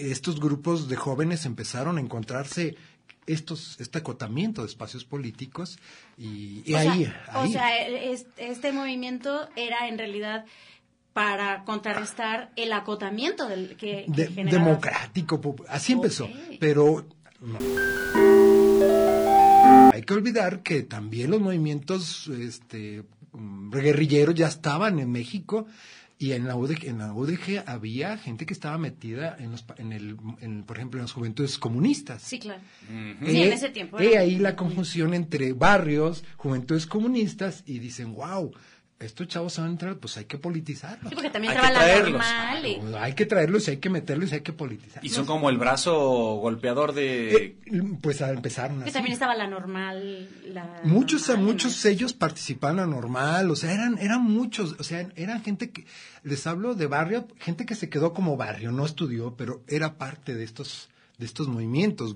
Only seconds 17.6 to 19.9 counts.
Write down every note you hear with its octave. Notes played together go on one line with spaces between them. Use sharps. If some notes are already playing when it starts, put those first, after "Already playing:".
Already playing: B3 G4
G6
F#6
A3 E4 G4 B5
D5
E5
F#5
G5
A5
G5
A3 C4 G4 G5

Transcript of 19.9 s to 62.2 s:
hay que olvidar que también los movimientos este, mm, guerrilleros ya estaban en México y en la UDG, en la UDG había gente que estaba metida en, los, pa- en el, en, por ejemplo, en las juventudes comunistas. Sí, claro. Eh, Sí, en ese tiempo. eh, era- ahí la conjunción entre barrios, juventudes comunistas y dicen, wow, estos chavos van a entrar, pues hay que politizarlos. Sí, porque también Hay estaba que la traerlos. normal. y- Hay que traerlos y hay que meterlos y hay que politizarlos. Y son como el brazo golpeador de... Eh, pues empezaron que así. también estaba la normal. La Muchos, normal, muchos ¿no? sellos participaban a normal, o sea, eran, eran muchos, o sea, eran gente que, les hablo de barrio, gente que se quedó como barrio, no estudió, pero era parte de estos, de estos movimientos,